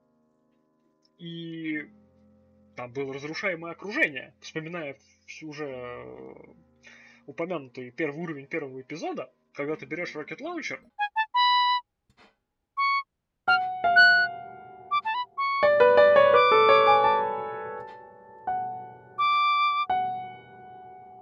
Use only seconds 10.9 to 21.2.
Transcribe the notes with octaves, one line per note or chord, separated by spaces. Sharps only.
G#5
A5
B5
C#6
F#5 F6
F5
F#6
D6
A5
B5
C#6
D5
B4
D5
C#5
B4 D6
A4
C#5
G#5
A5
F#5
D6
F#5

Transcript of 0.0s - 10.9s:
И там было разрушаемое окружение. Вспоминая уже э, упомянутый первый уровень первого эпизода, когда ты берешь Rocket Launcher,